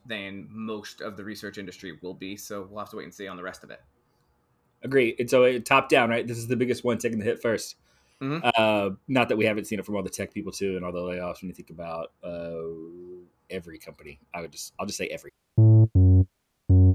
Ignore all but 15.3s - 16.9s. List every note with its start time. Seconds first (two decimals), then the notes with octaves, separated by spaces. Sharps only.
15.58 A2
15.95 F#2
16.69 F#2